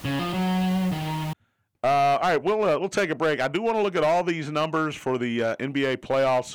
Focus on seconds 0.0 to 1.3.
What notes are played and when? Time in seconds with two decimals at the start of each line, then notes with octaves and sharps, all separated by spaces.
0.05 C#3
0.19 F3
0.34 F#3
0.92 D#3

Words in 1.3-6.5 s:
Uh, all right, we'll uh, we'll take a break. I do want to look at all these numbers for the uh, NBA playoffs.